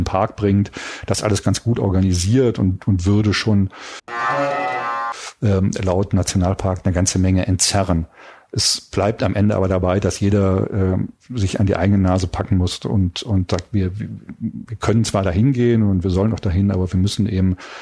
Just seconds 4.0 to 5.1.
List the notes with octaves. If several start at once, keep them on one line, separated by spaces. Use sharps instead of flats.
A#2
B2
C#3
B2
B2
A#2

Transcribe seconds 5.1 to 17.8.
ähm, laut Nationalpark eine ganze Menge entzerren. Es bleibt am Ende aber dabei, dass jeder äh, sich an die eigene Nase packen muss und, und sagt, wir, wir können zwar dahin gehen und wir sollen auch dahin, aber wir müssen eben